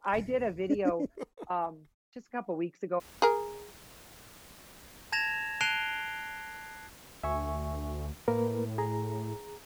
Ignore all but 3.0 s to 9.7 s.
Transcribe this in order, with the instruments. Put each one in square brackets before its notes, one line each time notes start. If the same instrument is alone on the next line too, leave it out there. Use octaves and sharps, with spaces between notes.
[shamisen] G#4 A#4
[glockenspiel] A5 G#6 A#6 E7 F7
A5 F#6 C7 D7 F7 G7
[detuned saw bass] D2 [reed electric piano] E5 G#5 C#6
[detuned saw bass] A2 [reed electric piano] A#3 A#4 B4
[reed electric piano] G#4 A#5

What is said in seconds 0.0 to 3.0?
I did a video um just a couple weeks ago.